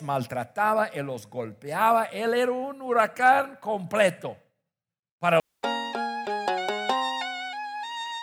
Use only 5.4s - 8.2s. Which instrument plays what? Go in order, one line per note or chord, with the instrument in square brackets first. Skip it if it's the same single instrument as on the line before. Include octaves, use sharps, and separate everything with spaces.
[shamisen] A#3 C#4 [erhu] A#5
[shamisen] A#3 [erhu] G#5
[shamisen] G#3 [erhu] G#5
[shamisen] F#3
[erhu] F#5
[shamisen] G#3
[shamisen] C4 [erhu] A#5
[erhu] F#5
G#5
A#5